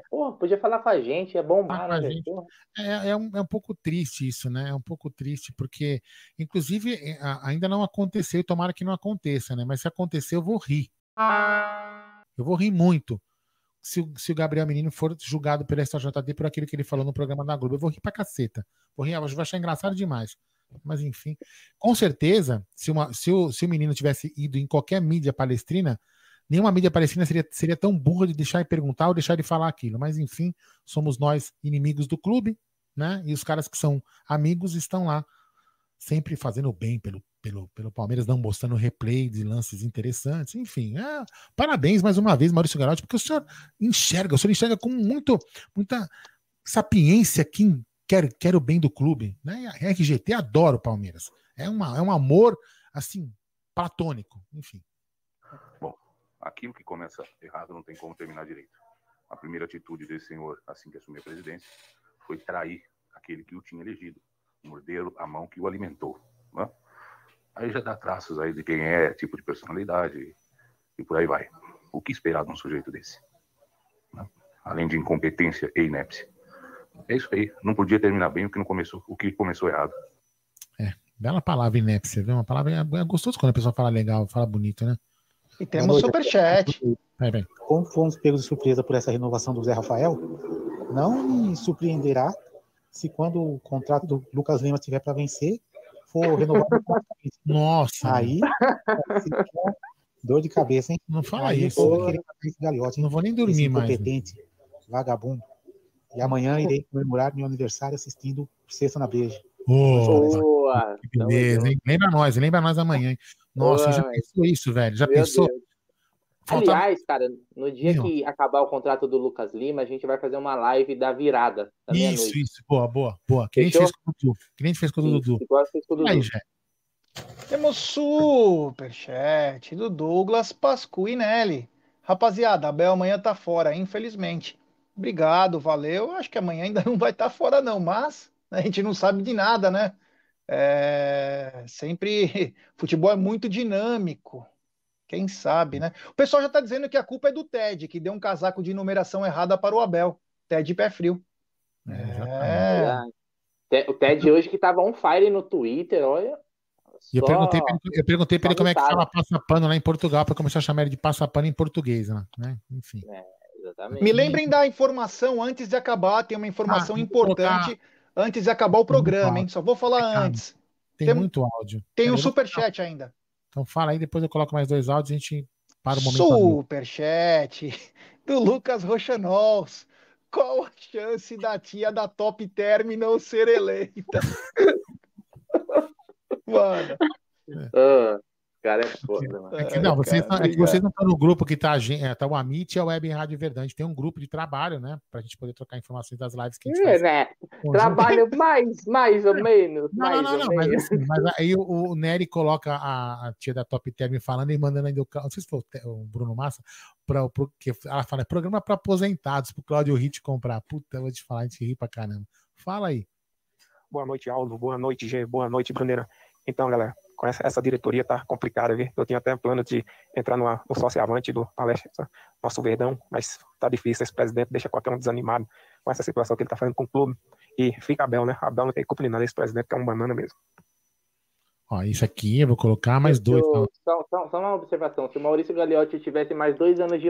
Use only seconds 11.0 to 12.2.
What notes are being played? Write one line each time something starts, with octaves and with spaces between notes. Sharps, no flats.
A3
G#3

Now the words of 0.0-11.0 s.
Pô, podia falar com a gente, é bombar, né? Gente. É, é, um, é um pouco triste isso, né? É um pouco triste, porque, inclusive, é, ainda não aconteceu, e tomara que não aconteça, né? Mas se acontecer, eu vou rir.